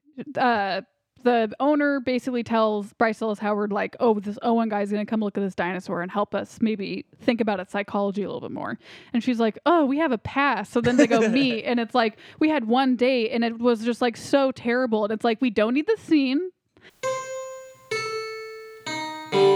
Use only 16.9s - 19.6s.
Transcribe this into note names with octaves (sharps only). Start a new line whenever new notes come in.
C5
A4
D#4
D3 G3